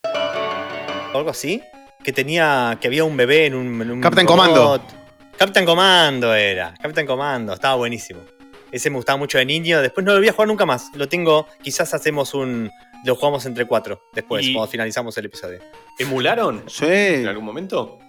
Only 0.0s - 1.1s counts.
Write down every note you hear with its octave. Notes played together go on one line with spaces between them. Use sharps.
E5
G2 D5
F#3 A3
G2
F#3 A3
G2 D5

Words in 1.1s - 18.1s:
O algo así. Que tenía. que había un bebé en un. en un Captain robot. Commando. Captain Comando era. Captain Comando. Estaba buenísimo. Ese me gustaba mucho de niño. Después no lo voy a jugar nunca más. Lo tengo. Quizás hacemos un. Lo jugamos entre cuatro. Después, Y- cuando finalizamos el episodio. ¿Emularon Sí. en algún momento?